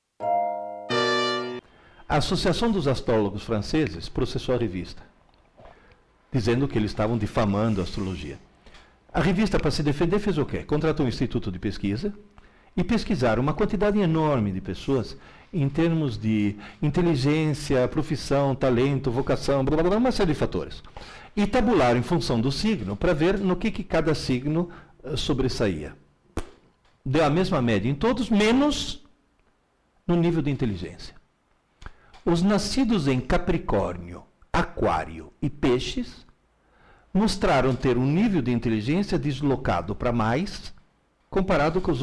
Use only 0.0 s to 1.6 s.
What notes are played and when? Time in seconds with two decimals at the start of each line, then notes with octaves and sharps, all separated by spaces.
0.20 G#2 F5
0.90 B2 A#4 D5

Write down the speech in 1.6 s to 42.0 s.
A Associação dos Astrólogos Franceses processou a revista, dizendo que eles estavam difamando a astrologia. A revista, para se defender, fez o quê? Contratou um instituto de pesquisa e pesquisaram uma quantidade enorme de pessoas em termos de inteligência, profissão, talento, vocação, blá, blá, blá, uma série de fatores. E tabularam em função do signo para ver no que, que cada signo uh, sobressaía. Deu a mesma média em todos, menos no nível de inteligência. Os nascidos em Capricórnio, Aquário e Peixes mostraram ter um nível de inteligência deslocado para mais comparado com os